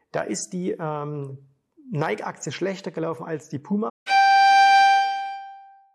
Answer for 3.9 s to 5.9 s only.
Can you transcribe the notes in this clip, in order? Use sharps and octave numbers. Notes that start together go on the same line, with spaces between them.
G5